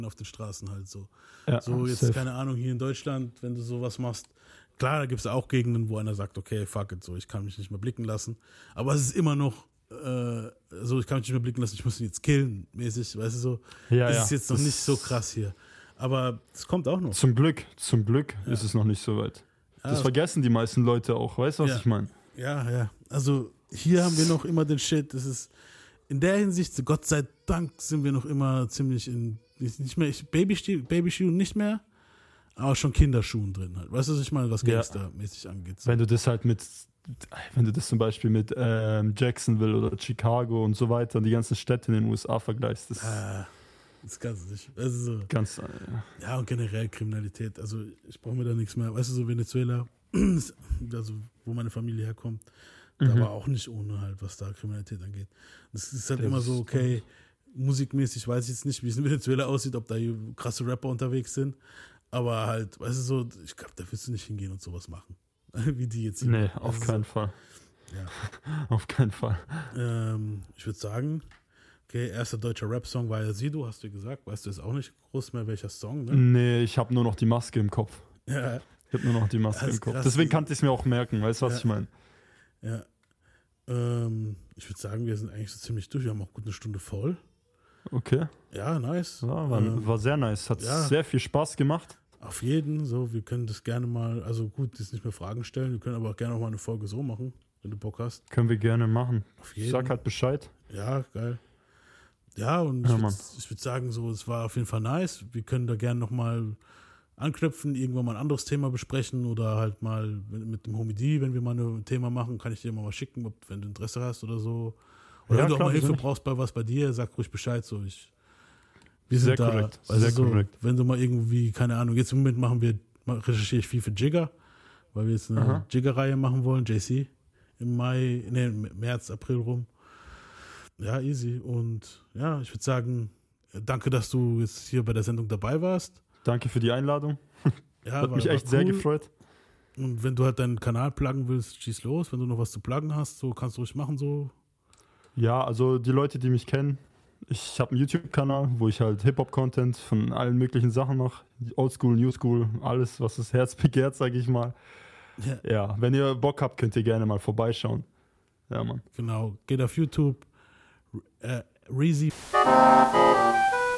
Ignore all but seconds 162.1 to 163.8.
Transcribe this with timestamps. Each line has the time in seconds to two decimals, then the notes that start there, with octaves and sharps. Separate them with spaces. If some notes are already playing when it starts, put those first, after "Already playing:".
162.34 F#4 G#4 D5 D#5
162.45 D#2 C3 C4 D#4
162.93 A#2 C#3 F3 G#4 D#5 B5
163.13 A#2 G4
163.33 G5
163.52 B4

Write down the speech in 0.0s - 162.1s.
auf den Straßen halt so. Ja, so jetzt, safe. keine Ahnung, hier in Deutschland, wenn du sowas machst, klar, da gibt es auch Gegenden, wo einer sagt, okay, fuck it, so, ich kann mich nicht mehr blicken lassen. Aber es ist immer noch, äh, so, ich kann mich nicht mehr blicken lassen, ich muss ihn jetzt killen, mäßig, weißt du so. Ja, das ja, ist jetzt noch das- nicht so krass hier. Aber es kommt auch noch. Zum Glück, zum Glück ist es noch nicht so weit. Das Ja. vergessen die meisten Leute auch, weißt du, was Ja. ich meine? Ja, ja. Also hier haben wir noch immer den Shit. Das ist in der Hinsicht, Gott sei Dank, sind wir noch immer ziemlich in nicht mehr Babyschuhen Babyschuhen nicht mehr, aber schon Kinderschuhen drin halt. Weißt du, was ich meine, was Ja. Gangstermäßig angeht? Wenn du das halt mit, wenn du das zum Beispiel mit ähm, Jacksonville oder Chicago und so weiter und die ganzen Städte in den USA vergleichst, das Ah, das kannst du nicht. Also so, ganz, äh, ja, und generell Kriminalität. Also ich brauche mir da nichts mehr. Weißt du, so Venezuela, also wo meine Familie herkommt, da Mhm. war auch nicht ohne halt, was da Kriminalität angeht. Das ist halt Das immer so, okay, musikmäßig weiß ich jetzt nicht, wie es in Venezuela aussieht, ob da krasse Rapper unterwegs sind. Aber halt, weißt du so, ich glaube, da willst du nicht hingehen und sowas machen. wie die jetzt hier nee, machen. auf keinen so, Fall. Ja. Auf keinen Fall. Ähm, ich würde sagen, okay, erster deutscher Rap-Song war ja Sido, hast du gesagt. Weißt du jetzt auch nicht groß mehr, welcher Song, ne? Nee, ich habe nur noch die Maske im Kopf. Ja, Ich habe nur noch die Maske im Kopf. krass. Deswegen kannte ich es mir auch merken, weißt du, was Ja. ich meine? Ja. Ähm, ich würde sagen, wir sind eigentlich so ziemlich durch. Wir haben auch gut eine Stunde voll. Okay. Ja, nice. Ja, war, Ähm, war sehr nice. Hat ja. sehr viel Spaß gemacht. auf jeden, so, wir können das gerne mal, also gut, jetzt nicht mehr Fragen stellen, wir können aber auch gerne auch mal eine Folge so machen, wenn du Bock hast. Können wir gerne machen. Auf Ich jeden. sag halt Bescheid. Ja, geil. Ja, und Ja, ich würde würd sagen, so, es war auf jeden Fall nice. Wir können da gerne nochmal anknüpfen, irgendwann mal ein anderes Thema besprechen oder halt mal mit, mit dem Homie D, wenn wir mal ein Thema machen, kann ich dir mal was schicken, ob, wenn du Interesse hast oder so. Oder Ja, wenn du auch mal Hilfe brauchst bei was bei dir, sag ruhig Bescheid, so ich. Wir sind Sehr da, korrekt, du, sehr so, korrekt. Wenn du mal irgendwie, keine Ahnung, jetzt im Moment machen wir, recherchiere ich viel für Jigger, weil wir jetzt eine Aha. Jigger-Reihe machen wollen, JC, im Mai, nee, März, April rum. Ja, easy. Und ja, ich würde sagen, danke, dass du jetzt hier bei der Sendung dabei warst. Danke für die Einladung. Ja, Hat war- mich echt sehr cool. gefreut. Und wenn du halt deinen Kanal pluggen willst, schieß los. Wenn du noch was zu pluggen hast, so kannst du ruhig machen, so. Ja, also die Leute, die mich kennen, ich habe einen YouTube-Kanal, wo ich halt Hip-Hop-Content von allen möglichen Sachen mache. Oldschool, Newschool, alles, was das Herz begehrt, sage ich mal. Ja. Ja, wenn ihr Bock habt, könnt ihr gerne mal vorbeischauen. Ja, Mann. Genau. Geht auf YouTube. Äh, Reezy